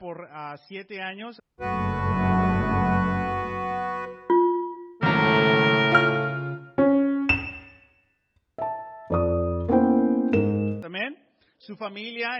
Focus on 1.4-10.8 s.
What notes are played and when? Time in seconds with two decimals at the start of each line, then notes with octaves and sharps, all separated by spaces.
1.60 F#1 G2 A3 B3 F#4 B4
4.30 F4
5.03 G#1 F#2 A2 C#3 A3 A#4 A#5
5.92 F4 F6
6.78 C#4
7.29 E7
8.58 E5 A5
9.10 F2 D5 D#6
9.68 A#3 B3 C#4 E4 C5 G5
10.33 G#2 A#4 E7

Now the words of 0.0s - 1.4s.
por uh, siete años,